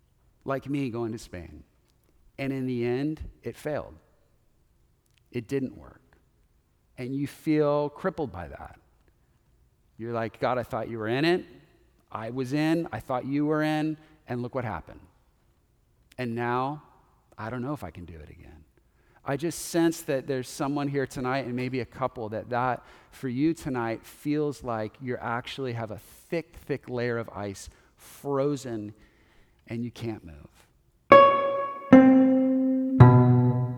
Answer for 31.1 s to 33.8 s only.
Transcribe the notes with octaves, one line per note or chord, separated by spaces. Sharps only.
C#5
C4
B2